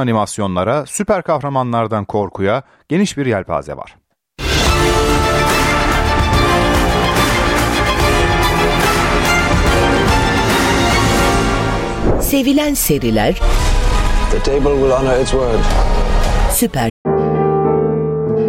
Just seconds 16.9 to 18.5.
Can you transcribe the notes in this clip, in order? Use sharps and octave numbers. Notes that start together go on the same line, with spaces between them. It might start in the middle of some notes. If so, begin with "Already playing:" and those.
D#2 D#3 A3 G4
G4
D#2 D#3 A3 A4
A#2 A3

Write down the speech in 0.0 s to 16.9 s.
animasyonlara, süper kahramanlardan korkuya geniş bir yelpaze var. Sevilen seriler, The table will honor its word. süper